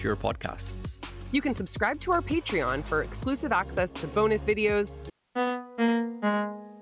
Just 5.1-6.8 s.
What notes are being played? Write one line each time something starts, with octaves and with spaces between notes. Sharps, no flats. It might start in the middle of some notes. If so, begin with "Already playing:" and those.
B3
A#3
G#3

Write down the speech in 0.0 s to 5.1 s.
your podcasts. You can subscribe to our Patreon for exclusive access to bonus videos,